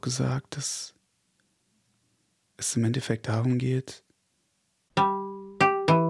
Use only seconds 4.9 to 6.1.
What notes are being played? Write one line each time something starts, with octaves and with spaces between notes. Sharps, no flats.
G3
G4
E3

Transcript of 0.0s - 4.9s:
gesagt, dass es im Endeffekt darum geht,